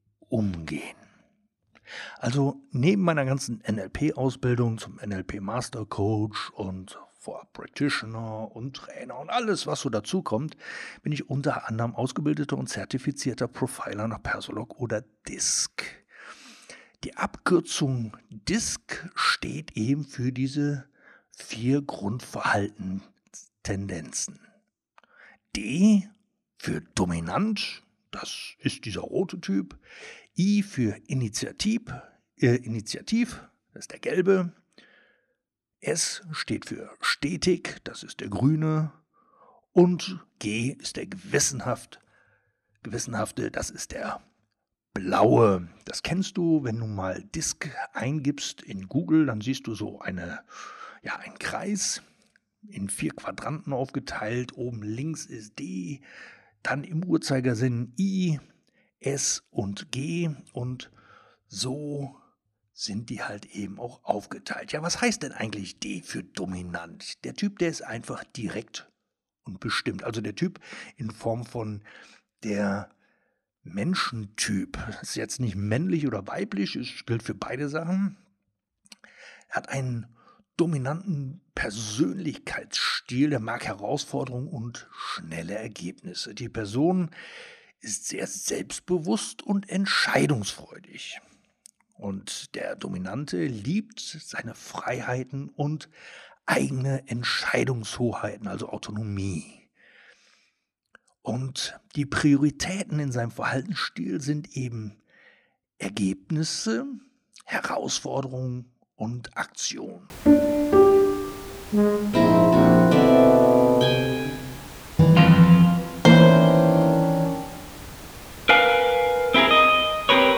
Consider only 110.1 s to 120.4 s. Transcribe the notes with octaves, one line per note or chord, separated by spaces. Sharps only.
D4
G4
G#3
A#1 G#2 C4 E4 A#5
A#1 C4 F#4
B2 D3 C4 D5 E5
C3 G5 G#5
G1 D#3 E3 G3
F2 F4
D#3 E3 A#3 B3 C#4 D4 E4 C5
A#4 B4 F5 G#5
C4 E4 G4 G#4 A#4
D#5
C4 G4 A#4 B4 C#5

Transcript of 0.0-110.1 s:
umgehen. Also neben meiner ganzen NLP-Ausbildung zum NLP Master Coach und vor Practitioner und Trainer und alles, was so dazukommt, bin ich unter anderem ausgebildeter und zertifizierter Profiler nach Persolog oder DISC. Die Abkürzung DISC steht eben für diese vier Grundverhaltenstendenzen. D für dominant, das ist dieser rote Typ. I für Initiativ, äh, Initiativ, das ist der gelbe. S steht für stetig, das ist der grüne. Und G ist der gewissenhaft, gewissenhafte, das ist der blaue. Das kennst du, wenn du mal Disk eingibst in Google, dann siehst du so eine, ja, einen Kreis in vier Quadranten aufgeteilt. Oben links ist D, dann im Uhrzeigersinn I, S und G und so sind die halt eben auch aufgeteilt. Ja, was heißt denn eigentlich D für dominant? Der Typ, der ist einfach direkt und bestimmt. Also der Typ in Form von der Menschentyp. Das ist jetzt nicht männlich oder weiblich, es gilt für beide Sachen. Er hat einen dominanten Persönlichkeitsstil, der mag Herausforderungen und schnelle Ergebnisse. Die Person ist sehr selbstbewusst und entscheidungsfreudig. Und der Dominante liebt seine Freiheiten und eigene Entscheidungshoheiten, also Autonomie. Und die Prioritäten in seinem Verhaltensstil sind eben Ergebnisse, Herausforderungen und Aktion.